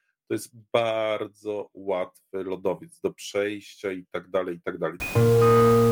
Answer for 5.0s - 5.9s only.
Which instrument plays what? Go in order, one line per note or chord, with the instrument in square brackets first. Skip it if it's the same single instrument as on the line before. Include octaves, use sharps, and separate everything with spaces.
[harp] D#7
A#2
D#6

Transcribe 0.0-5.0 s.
to jest bardzo łatwy lodowiec do przejścia i tak dalej, i tak dalej.